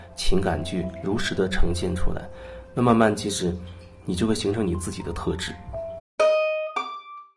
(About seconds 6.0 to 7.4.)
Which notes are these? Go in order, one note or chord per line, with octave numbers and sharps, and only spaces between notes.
D#5
D6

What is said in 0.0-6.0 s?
情感去如实的呈现出来，那慢慢其实，你就会形成你自己的特质，